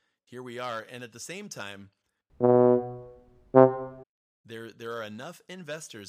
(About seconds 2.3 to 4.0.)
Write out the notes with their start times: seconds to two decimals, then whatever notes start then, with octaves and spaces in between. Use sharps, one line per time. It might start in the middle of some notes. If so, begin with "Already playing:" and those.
2.41 B2
3.55 C3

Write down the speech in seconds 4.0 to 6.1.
there there are enough investors.